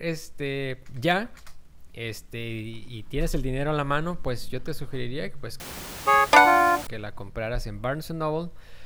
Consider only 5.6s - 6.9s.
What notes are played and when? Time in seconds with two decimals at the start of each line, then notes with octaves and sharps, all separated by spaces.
6.07 G#4 C#5
6.33 D4 B4 F#5
6.46 F4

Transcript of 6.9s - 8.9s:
que la compraras en Barnes Noble,